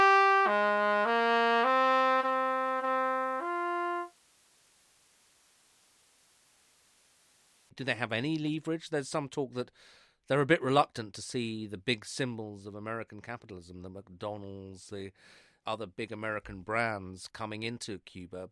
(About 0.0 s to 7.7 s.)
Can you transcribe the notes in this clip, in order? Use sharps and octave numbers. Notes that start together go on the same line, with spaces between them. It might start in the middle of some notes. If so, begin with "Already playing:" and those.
Already playing: G4
G#3
A#3
C4
C4
C4
F4